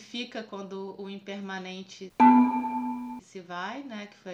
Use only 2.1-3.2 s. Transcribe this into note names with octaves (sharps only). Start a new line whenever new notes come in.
B3 A5